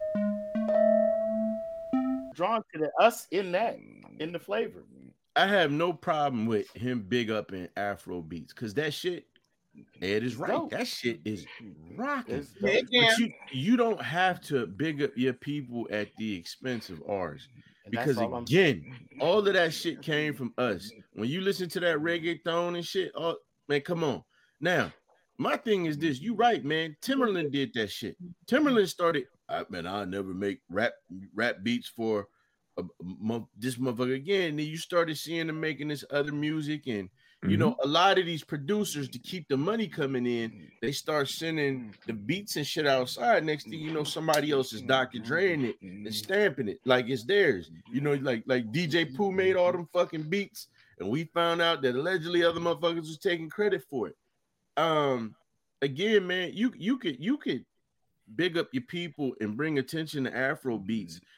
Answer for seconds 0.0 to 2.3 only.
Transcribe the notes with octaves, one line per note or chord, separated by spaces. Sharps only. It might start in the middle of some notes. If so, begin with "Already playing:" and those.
Already playing: D#5
G#3
A3
D#5
E5
C4